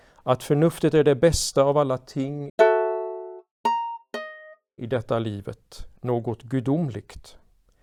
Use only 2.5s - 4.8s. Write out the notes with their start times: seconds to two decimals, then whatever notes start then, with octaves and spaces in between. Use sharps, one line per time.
2.59 F#4 A4 E5
3.65 A#5
4.14 D#5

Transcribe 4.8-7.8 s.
i detta livet, något gudomligt.